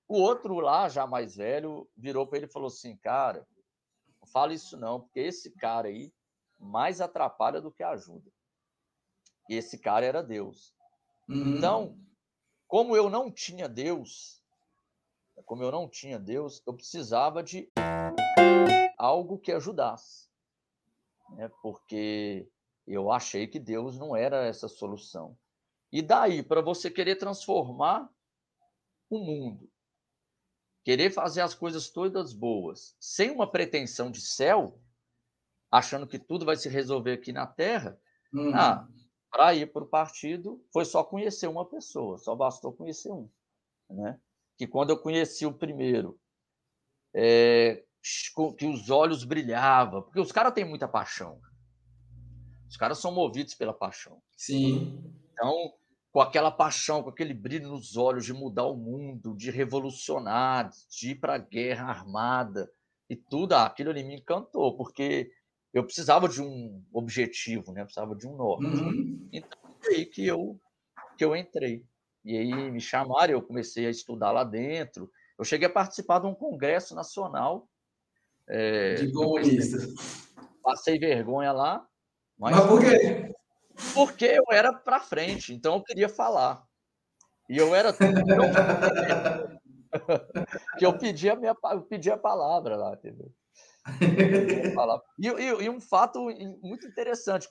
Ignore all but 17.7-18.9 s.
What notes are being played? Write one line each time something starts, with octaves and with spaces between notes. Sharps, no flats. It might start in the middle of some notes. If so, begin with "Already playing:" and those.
E2
F#5
G3 F4 F#4 C5 F5
F#4 F#5